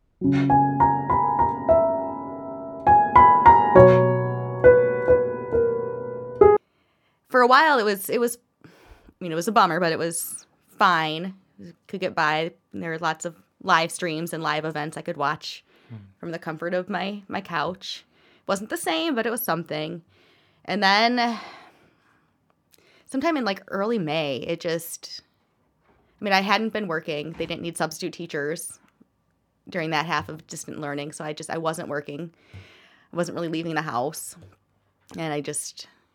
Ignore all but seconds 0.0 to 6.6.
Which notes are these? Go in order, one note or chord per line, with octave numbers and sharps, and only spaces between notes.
C#3 F#3
G#5
A#5
B5
A#5
E5
G#5
B5
A#5
B2 F#3 C#5
B4
B4
A#4
G#4